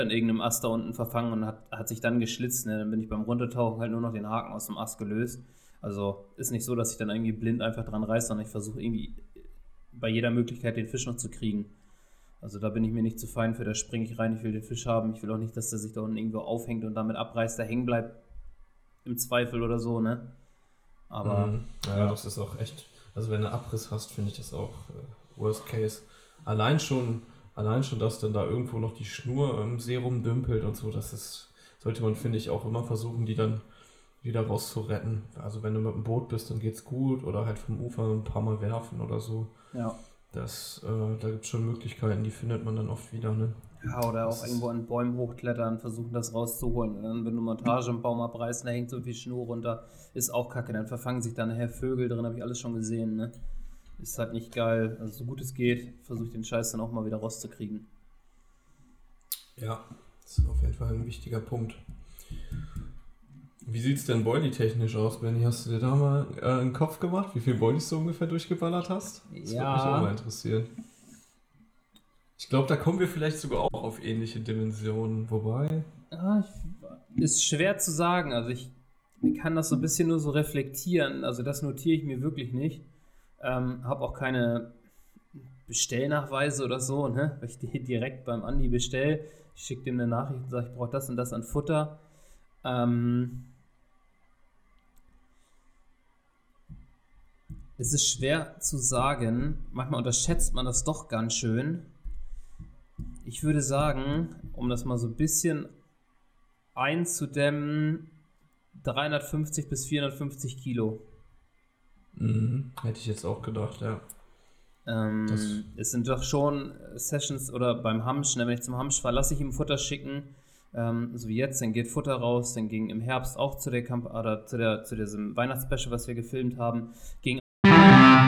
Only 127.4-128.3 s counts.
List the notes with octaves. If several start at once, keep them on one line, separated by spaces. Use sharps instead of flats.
G3
E3
G3
C3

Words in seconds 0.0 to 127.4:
in irgendeinem Ast da unten verfangen und hat, hat sich dann geschlitzt. Ne? Dann bin ich beim Runtertauchen halt nur noch den Haken aus dem Ast gelöst. Also ist nicht so, dass ich dann irgendwie blind einfach dran reiße, sondern ich versuche irgendwie bei jeder Möglichkeit den Fisch noch zu kriegen. Also da bin ich mir nicht zu fein für, da springe ich rein, ich will den Fisch haben, ich will auch nicht, dass der sich da unten irgendwo aufhängt und damit abreißt, da hängen bleibt, im Zweifel oder so, ne? Aber. Mhm. Ja, ja, das ist auch echt. Also wenn du Abriss hast, finde ich das auch äh, Worst Case. Allein schon, allein schon, dass dann da irgendwo noch die Schnur im See rumdümpelt und so, das ist, sollte man, finde ich, auch immer versuchen, die dann wieder rauszuretten. Also wenn du mit dem Boot bist, dann geht's gut oder halt vom Ufer ein paar Mal werfen oder so. Ja. Das, äh, da gibt es schon Möglichkeiten, die findet man dann oft wieder, ne? Ja, oder das auch irgendwo an Bäumen hochklettern, versuchen das rauszuholen. Und dann, wenn du Montage im Baum abreißt, da hängt so viel Schnur runter, ist auch kacke. Dann verfangen sich da nachher Vögel drin, habe ich alles schon gesehen, ne? Ist halt nicht geil. Also so gut es geht, versuche ich den Scheiß dann auch mal wieder rauszukriegen. Ja, das ist auf jeden Fall ein wichtiger Punkt. Wie sieht es denn Boilie-technisch aus, Benny? Hast du dir da mal äh, einen Kopf gemacht, wie viel Boilies du ungefähr durchgeballert hast? Das ja. würde mich auch mal interessieren. Ich glaube, da kommen wir vielleicht sogar auch auf ähnliche Dimensionen, wobei. Ja, ich, ist schwer zu sagen. Also ich kann das so ein bisschen nur so reflektieren. Also das notiere ich mir wirklich nicht. Ähm, habe auch keine Bestellnachweise oder so, ne? Weil ich die direkt beim Andi bestelle. Ich schicke dem eine Nachricht und sage, ich brauche das und das an Futter. Ähm, Es ist schwer zu sagen. Manchmal unterschätzt man das doch ganz schön. Ich würde sagen, um das mal so ein bisschen einzudämmen, 350 bis 450 Kilo. Mhm, hätte ich jetzt auch gedacht, ja. Ähm, es sind doch schon Sessions oder beim Hamsch, wenn ich zum Hamsch fahre, lasse ich ihm Futter schicken ähm, so wie jetzt, dann geht Futter raus, dann ging im Herbst auch zu der Camp oder zu, der, zu diesem Weihnachtsspecial, was wir gefilmt haben, ging